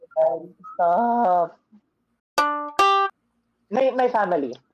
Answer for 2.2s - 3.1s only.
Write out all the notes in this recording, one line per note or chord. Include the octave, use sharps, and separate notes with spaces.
D4
G4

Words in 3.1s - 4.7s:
My my family.